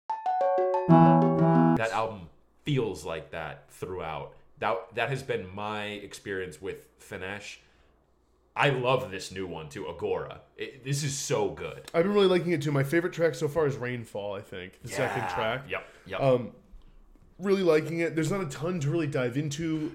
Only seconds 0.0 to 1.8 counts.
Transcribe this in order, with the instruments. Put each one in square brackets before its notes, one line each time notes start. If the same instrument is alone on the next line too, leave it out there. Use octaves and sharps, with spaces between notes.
[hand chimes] A5
F#5
C#5
F#4
A5
[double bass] E3 [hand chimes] B3
[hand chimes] C#5
G4
[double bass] E3 [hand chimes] E4
[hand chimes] B3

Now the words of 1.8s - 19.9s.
That album feels like that throughout. That that has been my experience with Fennesz. I love this new one too, Agora. It, this is so good. I've been really liking it too. My favorite track so far is Rainfall. I think the second track. Yep. Yep. Um, really liking it. There's not a ton to really dive into.